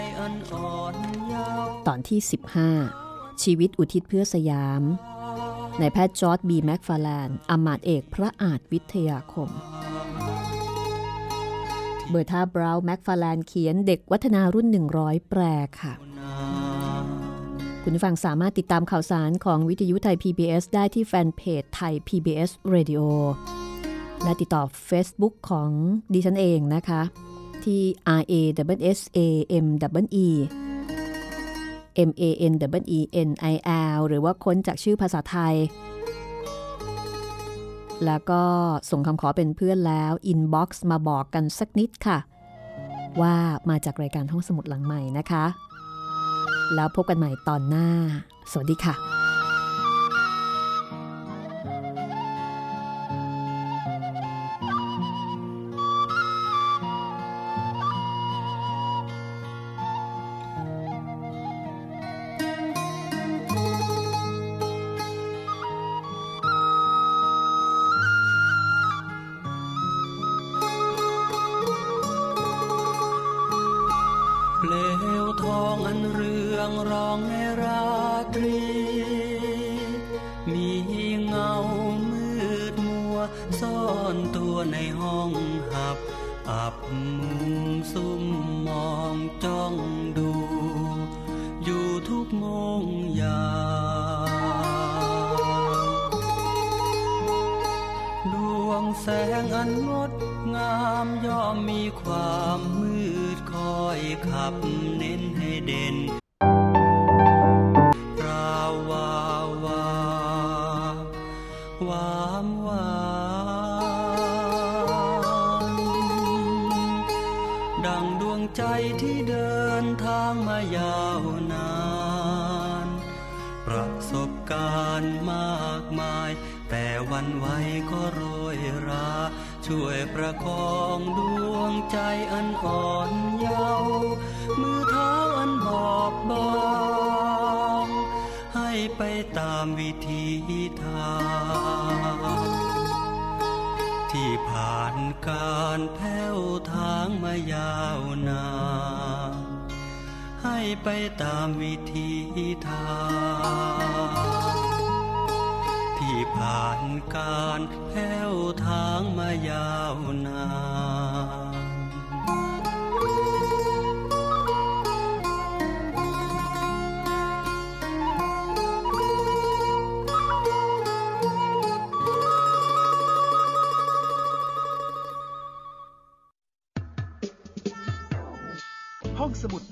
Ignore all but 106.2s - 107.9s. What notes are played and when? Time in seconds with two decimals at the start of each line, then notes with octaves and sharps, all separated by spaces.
106.41 G2 E3 G5
106.75 G2 E3 A5
107.08 G2 E3 A5
107.19 G5
107.26 A5
107.30 G5
107.42 G2 E3
107.75 D3 A5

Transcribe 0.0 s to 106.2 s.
อันอ่อน เยาว์ตอนที่ 15 ชีวิตอุทิศเพื่อสยามนายแพทย์จอร์ดบีแม็กฟาแลนด์อำมาตย์เอกพระอาจวิทยาคมเบอร์ธาบราวน์แม็กฟาแลนด์เขียนเด็กวัฒนารุ่น 100 แปล ค่ะ คุณผู้ฟังสามารถติดตามข่าวสารของวิทยุไทย PBS ได้ที่แฟนเพจไทย PBS Radio และติดต่อ Facebook ของ ดิฉันเองนะคะที่ R A W S A M W E M A N W E N I L หรือว่าค้นจากชื่อภาษาไทย แล้วก็ ส่งคำขอเป็นเพื่อนแล้ว inbox มาบอกกันสักนิดค่ะ ว่ามาจากรายการห้องสมุดหลังใหม่นะคะแล้วพบกันใหม่ตอนหน้าสวัสดีค่ะเน้นให้เด่น